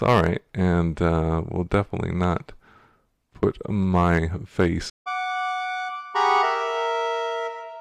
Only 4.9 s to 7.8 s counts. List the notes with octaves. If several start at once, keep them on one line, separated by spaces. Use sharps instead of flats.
F#5 D6
G4 G#4 F#5 A#5 B5 C#6
A#4 E5